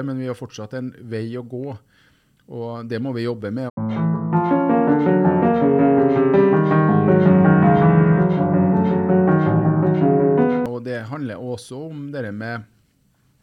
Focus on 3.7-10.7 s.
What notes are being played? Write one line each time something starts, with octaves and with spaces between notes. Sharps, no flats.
A2
E3
E3
F3
C#4
A#3
D3
F#3
F2
A#3
C#3
C#3
C3
C3
G3
D#3
D#3
G#2
F#3
F#2
D#3
C#2
E3
E3
F#3
G1
F#2
A3
F#3
F#3
D#3
A1
D#3
F#3
C#3
C#3
B3